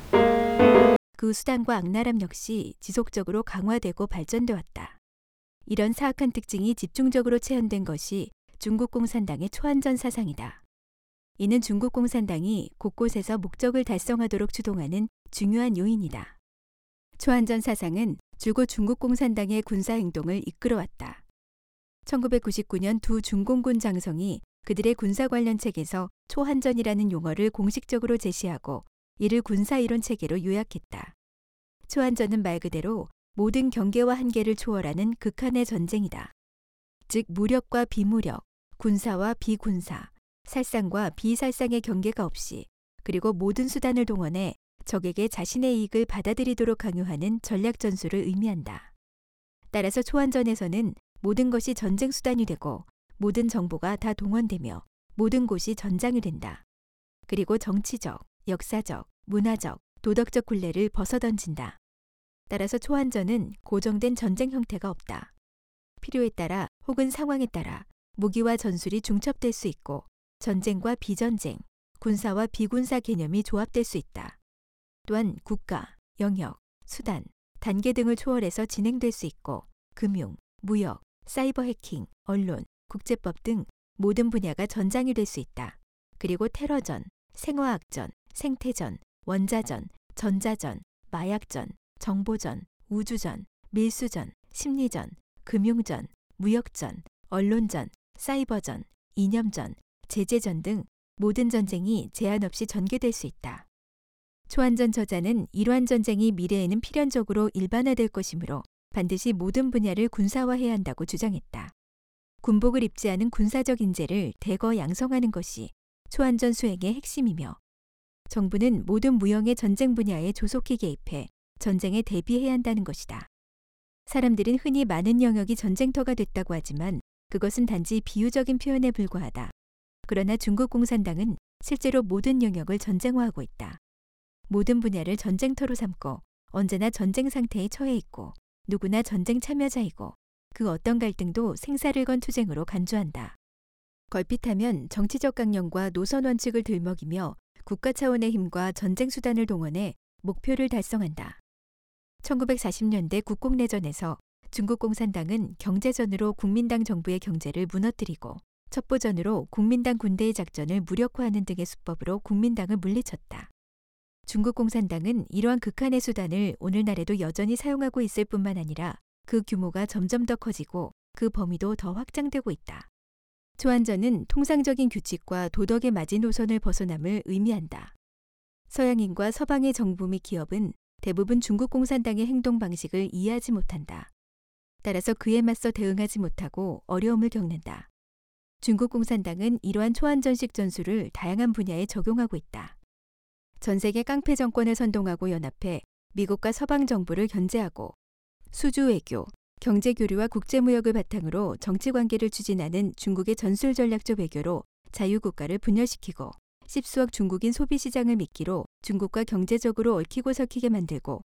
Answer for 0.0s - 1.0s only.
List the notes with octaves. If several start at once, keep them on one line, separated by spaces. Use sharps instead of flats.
G#3 A#3
A3 B3
G#3 A#3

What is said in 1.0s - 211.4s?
그 수단과 악랄함 역시 지속적으로 강화되고 발전돼 왔다. 이런 사악한 특징이 집중적으로 체현된 것이 중국 공산당의 초안전 사상이다. 이는 중국 공산당이 곳곳에서 목적을 달성하도록 주동하는 중요한 요인이다. 초안전 사상은 줄곧 중국 공산당의 군사 행동을 이끌어왔다. 1999년 두 중공군 장성이 그들의 군사 관련 책에서 초한전이라는 용어를 공식적으로 제시하고 이를 군사 이론 체계로 요약했다. 초한전은 말 그대로 모든 경계와 한계를 초월하는 극한의 전쟁이다. 즉 무력과 비무력, 군사와 비군사, 살상과 비살상의 경계가 없이 그리고 모든 수단을 동원해 적에게 자신의 이익을 받아들이도록 강요하는 전략 전술을 의미한다. 따라서 초안전에서는 모든 것이 전쟁 수단이 되고 모든 정보가 다 동원되며 모든 곳이 전장이 된다. 그리고 정치적, 역사적, 문화적, 도덕적 굴레를 벗어던진다. 따라서 초안전은 고정된 전쟁 형태가 없다. 필요에 따라 혹은 상황에 따라 무기와 전술이 중첩될 수 있고 전쟁과 비전쟁, 군사와 비군사 개념이 조합될 수 있다. 또한 국가, 영역, 수단, 단계 등을 초월해서 진행될 수 있고 금융, 무역, 사이버 해킹, 언론, 국제법 등 모든 분야가 전장이 될 수 있다. 그리고 테러전, 생화학전, 생태전, 원자전, 전자전, 마약전, 정보전, 우주전, 밀수전, 심리전, 금융전, 무역전, 언론전, 사이버전, 이념전, 제재전 등 모든 전쟁이 제한 없이 전개될 수 있다. 초안전 저자는 이러한 전쟁이 미래에는 필연적으로 일반화될 것이므로 반드시 모든 분야를 군사화해야 한다고 주장했다. 군복을 입지 않은 군사적 인재를 대거 양성하는 것이 초안전 수행의 핵심이며 정부는 모든 무형의 전쟁 분야에 조속히 개입해 전쟁에 대비해야 한다는 것이다. 사람들은 흔히 많은 영역이 전쟁터가 됐다고 하지만 그것은 단지 비유적인 표현에 불과하다. 그러나 중국 공산당은 실제로 모든 영역을 전쟁화하고 있다. 모든 분야를 전쟁터로 삼고 언제나 전쟁 상태에 처해 있고 누구나 전쟁 참여자이고 그 어떤 갈등도 생사를 건 투쟁으로 간주한다. 걸핏하면 정치적 강령과 노선 원칙을 들먹이며 국가 차원의 힘과 전쟁 수단을 동원해 목표를 달성한다. 1940년대 국공내전에서 중국 공산당은 경제전으로 국민당 정부의 경제를 무너뜨리고 첩보전으로 국민당 군대의 작전을 무력화하는 등의 수법으로 국민당을 물리쳤다. 중국 공산당은 이러한 극한의 수단을 오늘날에도 여전히 사용하고 있을 뿐만 아니라 그 규모가 점점 더 커지고 그 범위도 더 확장되고 있다. 초안전은 통상적인 규칙과 도덕의 마지노선을 벗어남을 의미한다. 서양인과 서방의 정부 및 기업은 대부분 중국 공산당의 행동 방식을 이해하지 못한다. 따라서 그에 맞서 대응하지 못하고 어려움을 겪는다. 중국 공산당은 이러한 초안전식 전술을 다양한 분야에 적용하고 있다. 전 세계 깡패 정권을 선동하고 연합해 미국과 서방 정부를 견제하고 수주 외교, 경제 교류와 국제 무역을 바탕으로 정치 관계를 추진하는 중국의 전술 전략적 외교로 자유 국가를 분열시키고 씹수억 중국인 소비 시장을 미끼로 중국과 경제적으로 얽히고 설키게 만들고